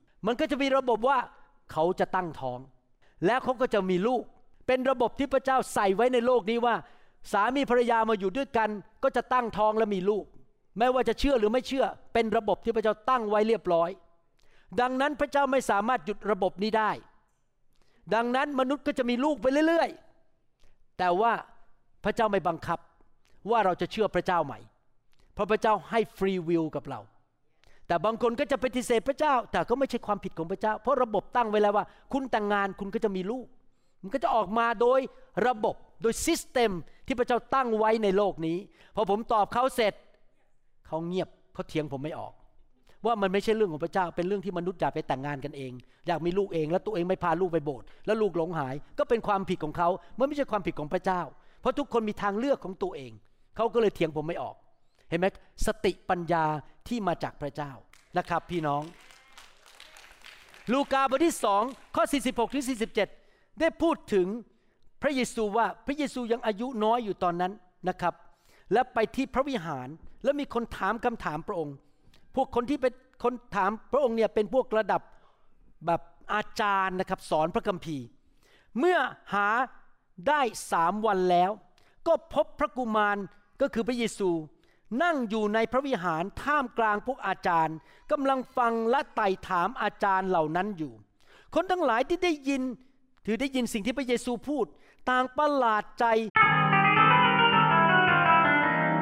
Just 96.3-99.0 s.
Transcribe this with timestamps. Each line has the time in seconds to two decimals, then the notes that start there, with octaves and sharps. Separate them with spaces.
96.36 A4
96.41 D#3 G3 C4 G#4
96.73 G4
96.84 G#4
96.96 D#3 G3 C4 A4
97.11 B4
97.25 A#4
97.39 A#4
97.52 D#3 G3 C4 A4
97.71 E4
97.89 F#4
98.07 D#3 G3 C4 F4
98.26 E4
98.45 D4
98.62 E3 G3 A#3 C#4 D#4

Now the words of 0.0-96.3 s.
มันก็จะมีระบบว่าเขาจะตั้งท้องแล้วเขาก็จะมีลูกเป็นระบบที่พระเจ้าใส่ไว้ในโลกนี้ว่าสามีภรรยามาอยู่ด้วยกันก็จะตั้งท้องและมีลูกไม่ว่าจะเชื่อหรือไม่เชื่อ เป็นระบบที่พระเจ้าตั้งไว้เรียบร้อยดังนั้นพระเจ้าไม่สามารถหยุดระบบนี้ได้ดังนั้นมนุษย์ก็จะมีลูกไปเรื่อยๆ แต่ว่าพระเจ้าไม่บังคับว่าเราจะเชื่อพระเจ้าใหม่เพราะพระเจ้าให้ฟรีวิลกับเราแต่บางคนก็จะปฏิเสธพระเจ้า แต่ก็ไม่ใช่ความผิดของพระเจ้า เพราะระบบตั้งไว้แล้วว่า คุณแต่งงานคุณก็จะมีลูกมันก็จะออกมาโดยระบบโดยซิสเต็มที่พระเจ้าตั้งไว้ในโลกนี้พอผมตอบเขาเสร็จเขาเงียบเขาเถียงผมไม่ออกว่ามันไม่ใช่เรื่องของพระเจ้า เป็นเรื่องที่มนุษย์อยากไปแต่งงานกันเองอยากมีลูกเอง แล้วตัวเองไม่พาลูกไปโบสถ์แล้วลูกหลงหาย ก็เป็นความผิดของเขามันไม่ใช่ความผิดของพระเจ้าเพราะทุกคนมีทางเลือกของตัวเองเขาก็เลยเถียงผมไม่ออกเห็นไหมสติปัญญาที่มาจากพระเจ้านะครับพี่น้องลูกาบทที่สอง ข้อ 46ถึง 47 ได้พูดถึง พระเยซูว่าพระเยซูยังอายุน้อยอยู่ตอนนั้นนะครับและไปที่พระวิหารแล้วมีคนถามคำถามพระองค์พวกคนที่เป็นคนถามพระองค์เนี่ยเป็นพวกระดับแบบอาจารย์นะครับสอนพระคัมภีร์เมื่อหาได้สามวันแล้วก็พบพระกุมารก็คือพระเยซูนั่งอยู่ในพระวิหารท่ามกลางพวกอาจารย์กำลังฟังและไต่ถามอาจารย์เหล่านั้นอยู่คนทั้งหลายที่ได้ยินถือได้ยินสิ่งที่พระเยซูพูดต่างประหลาดใจ